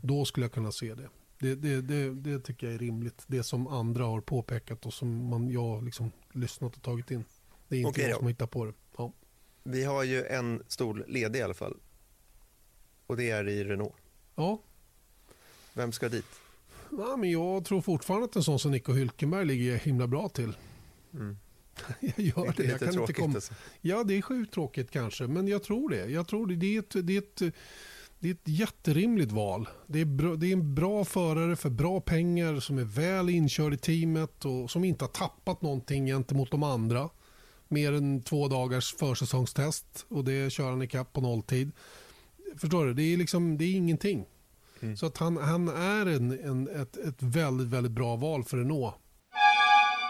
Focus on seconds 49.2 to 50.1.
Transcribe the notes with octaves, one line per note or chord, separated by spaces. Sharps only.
F#5 G#5 D6